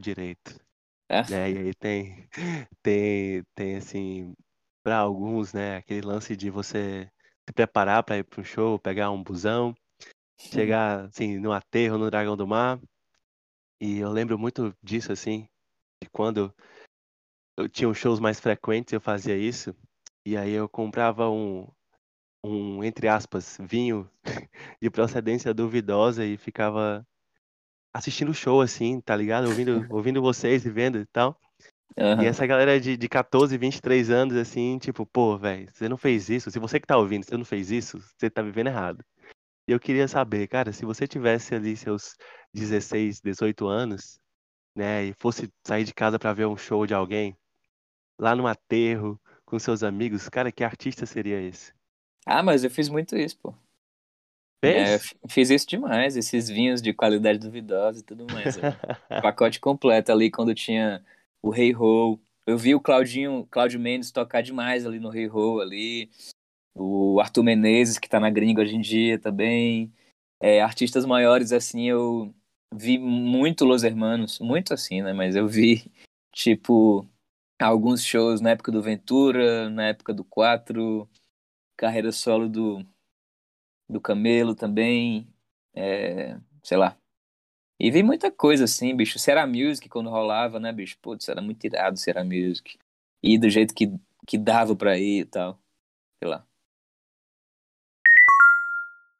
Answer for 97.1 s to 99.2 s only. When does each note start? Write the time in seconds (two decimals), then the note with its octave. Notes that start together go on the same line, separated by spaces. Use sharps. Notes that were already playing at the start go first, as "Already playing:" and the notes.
98.06 A#6
98.17 B6
98.28 C#6
98.40 F6